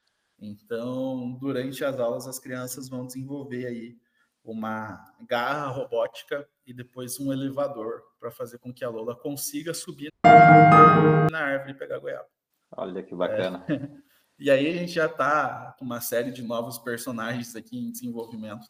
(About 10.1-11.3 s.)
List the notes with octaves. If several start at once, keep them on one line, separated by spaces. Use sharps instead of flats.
D#3 F5
D#3
D#3 D#6
D#3